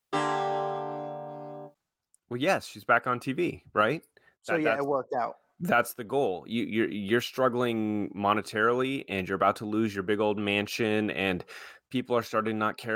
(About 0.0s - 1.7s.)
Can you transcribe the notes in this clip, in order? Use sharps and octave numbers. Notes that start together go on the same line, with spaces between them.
D3 A#3 G4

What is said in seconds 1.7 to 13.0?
Well, yes, she's back on TV, right? So That- yeah, it worked out. that's the goal. You, you're you're struggling monetarily, and you're about to lose your big old mansion, and people are starting to not care